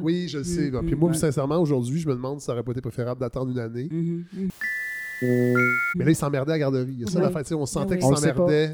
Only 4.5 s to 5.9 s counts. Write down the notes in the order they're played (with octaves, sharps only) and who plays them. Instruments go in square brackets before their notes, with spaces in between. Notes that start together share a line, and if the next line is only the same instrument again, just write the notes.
[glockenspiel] A6 B6
[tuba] B2
[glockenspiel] F6 C7 C#7